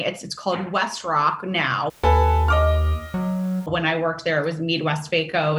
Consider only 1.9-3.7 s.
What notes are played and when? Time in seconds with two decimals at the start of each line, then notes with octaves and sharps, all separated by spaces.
2.03 D#2 A4 B4 G#5
2.48 D#5 D6 F6
3.14 F#3